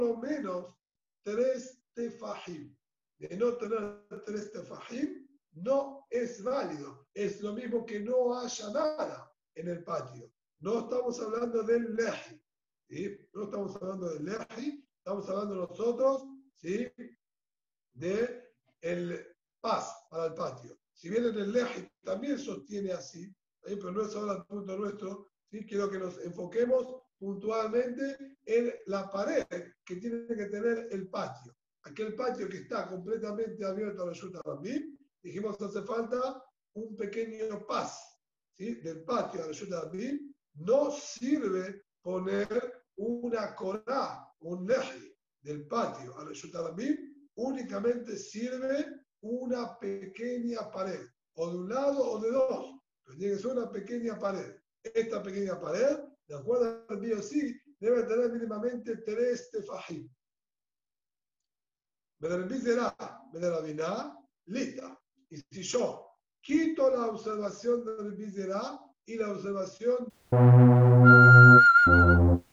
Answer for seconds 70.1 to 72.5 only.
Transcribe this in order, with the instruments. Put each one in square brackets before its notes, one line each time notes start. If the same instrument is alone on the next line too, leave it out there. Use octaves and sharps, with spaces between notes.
[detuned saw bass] B2
[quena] F6
[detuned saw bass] F2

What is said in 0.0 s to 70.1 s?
lo menos tres tefajim. De no tener tres tefajim, no es válido. Es lo mismo que no haya nada en el patio. No estamos hablando del leji. No estamos hablando del leji, estamos hablando nosotros ¿sí? de el paz para el patio. Si bien en el leji también sostiene así, pero no es ahora el punto nuestro, ¿sí? quiero que nos enfoquemos puntualmente en la pared que tiene que tener el patio. Aquel patio que está completamente abierto a la Yuta Rambim, dijimos hace falta un pequeño paz ¿sí? del patio a la Yuta Rambim, no sirve poner una corá, un leji del patio a la únicamente sirve una pequeña pared, o de un lado o de dos, pero tiene que ser una pequeña pared. Esta pequeña pared, de acuerdo al bio sí, debe tener mínimamente tres tefajim. Biná, lista. Y si yo quito la observación del Bizerá y la observación